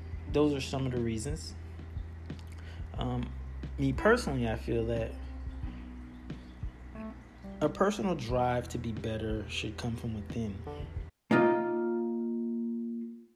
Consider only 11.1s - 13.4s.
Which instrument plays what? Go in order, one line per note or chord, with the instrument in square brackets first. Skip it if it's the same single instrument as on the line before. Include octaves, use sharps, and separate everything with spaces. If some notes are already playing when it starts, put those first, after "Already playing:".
[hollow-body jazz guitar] A#3 D#4 F4 D#5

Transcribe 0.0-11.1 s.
those are some of the reasons. Um, me personally, I feel that a personal drive to be better should come from within,